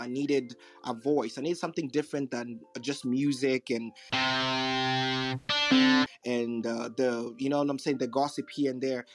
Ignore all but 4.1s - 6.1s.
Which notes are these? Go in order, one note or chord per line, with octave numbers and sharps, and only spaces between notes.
C3
D4
D3 C4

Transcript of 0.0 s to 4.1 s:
I needed a voice. I needed something different than just music and